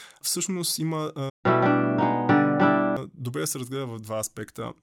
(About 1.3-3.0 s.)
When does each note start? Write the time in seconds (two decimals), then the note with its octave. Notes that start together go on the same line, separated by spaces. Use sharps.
1.45 B2 G3 A3 E4
1.62 G3 D4
1.98 G#3 B3 D#4
2.29 D3 G3 D5
2.60 G3 D4 E4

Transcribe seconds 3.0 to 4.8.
добре да се разгледа в два аспекта.